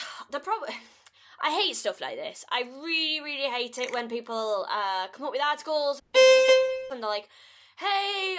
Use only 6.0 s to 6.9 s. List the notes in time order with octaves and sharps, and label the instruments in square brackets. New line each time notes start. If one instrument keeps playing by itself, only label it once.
[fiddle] C5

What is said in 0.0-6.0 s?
the problem, I hate stuff like this. I really, really hate it when people uh, come up with articles